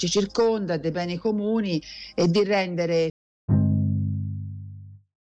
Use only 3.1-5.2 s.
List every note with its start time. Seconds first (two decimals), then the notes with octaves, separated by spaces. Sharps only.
3.49 G2 D3 G#3 C4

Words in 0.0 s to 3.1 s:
ci circonda, dei beni comuni e di rendere